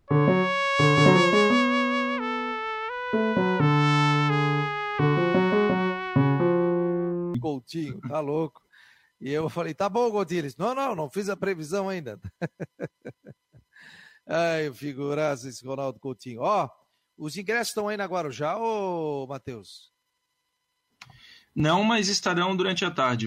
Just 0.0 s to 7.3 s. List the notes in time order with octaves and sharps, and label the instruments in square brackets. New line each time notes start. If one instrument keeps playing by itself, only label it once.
[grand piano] D3 [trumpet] C#5
[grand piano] F#3
D3
D3
F#3
F3
G#3
B3
[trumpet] A4
B4
[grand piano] A3
F#3
[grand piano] D3 [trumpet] A4
[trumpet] G#4
[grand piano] D3 [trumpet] F#4
[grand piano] F3
F#3
G#3
F#3
C#3
F3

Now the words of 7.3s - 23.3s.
do, Coutinho. Tá louco. E eu falei, tá bom, Coutinho. Ele disse, não, não, não fiz a previsão ainda. Ai, figuraça esse Ronaldo Coutinho. Ó, os ingressos estão aí na Guarujá, ô Matheus? Não, mas estarão durante a tarde.